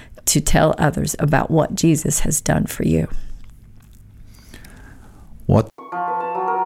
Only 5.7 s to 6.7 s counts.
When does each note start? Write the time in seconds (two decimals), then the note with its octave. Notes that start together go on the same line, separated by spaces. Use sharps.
5.78 C#6
5.92 F3
6.08 B4
6.20 A5
6.35 F#3
6.48 A#4